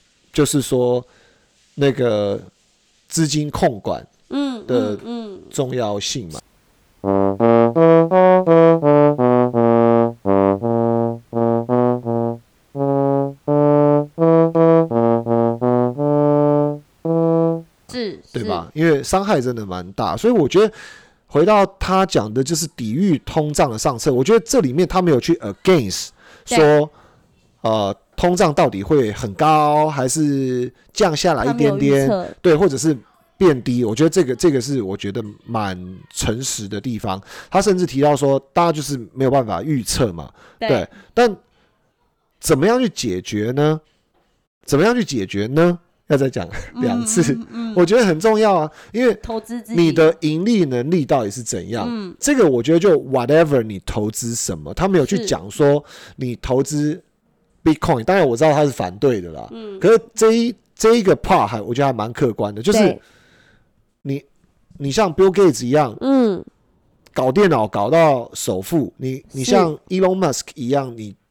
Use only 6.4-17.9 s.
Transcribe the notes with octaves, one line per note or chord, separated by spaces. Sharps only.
G2
A#2
E3
F#3
E3
D3
B2
A#2
G2
A#2
A#2
B2
A#2
C#3
D3
E3
E3
A#2
A#2
B2
D3
E3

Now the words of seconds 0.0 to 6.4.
就是说那个资金控管嗯的嗯重要性嗯，嘛。